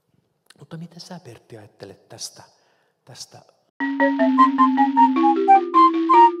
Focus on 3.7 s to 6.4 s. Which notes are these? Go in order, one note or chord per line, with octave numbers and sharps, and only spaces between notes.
C#4
C#4 C#5
C4 E5
C#4 C6
C4 C6
C#4 G#5
C4 A#5
E4
G#5
G4
G5
F4
E4 C6
E4
C6
F4 A#5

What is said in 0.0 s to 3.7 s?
Mutta mitä sä Pertti ajattelet tästä, tästä